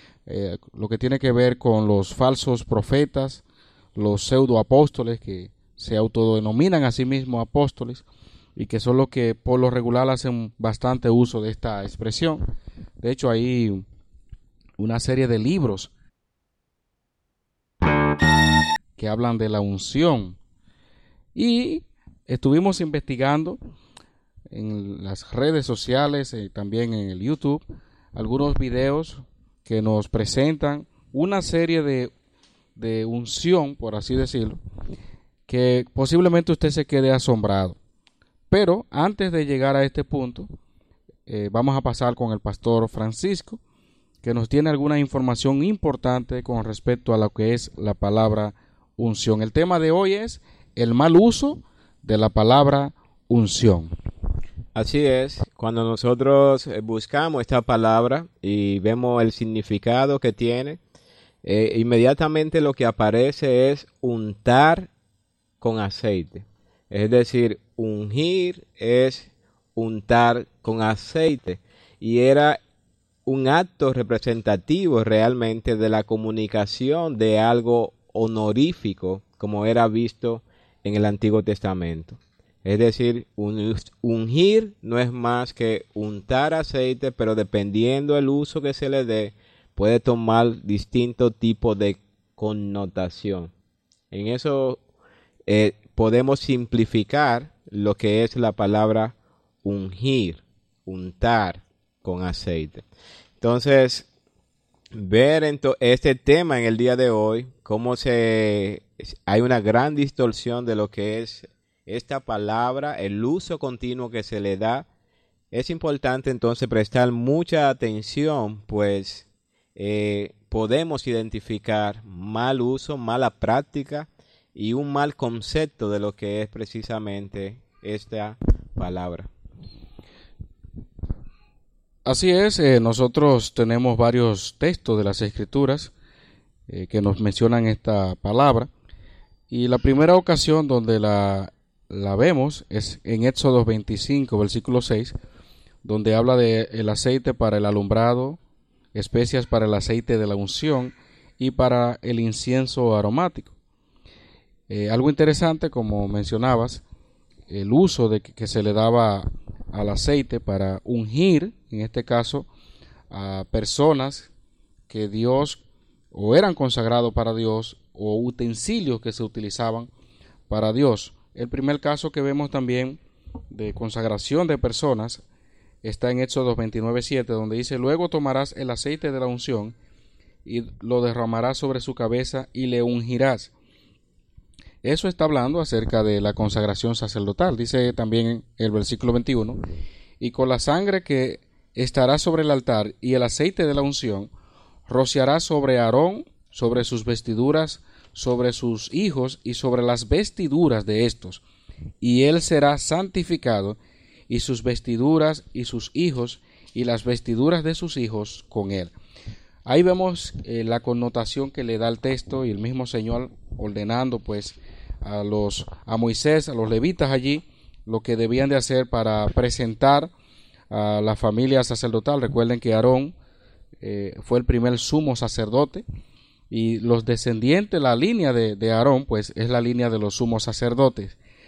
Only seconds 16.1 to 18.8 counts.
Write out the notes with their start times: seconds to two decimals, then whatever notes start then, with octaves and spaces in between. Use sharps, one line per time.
17.82 D2 D3
18.22 D#2 A5 A#6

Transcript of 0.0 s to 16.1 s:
eh, lo que tiene que ver con los falsos profetas, los pseudo apóstoles que se autodenominan a sí mismos apóstoles y que son los que por lo regular hacen bastante uso de esta expresión. De hecho, hay una serie de libros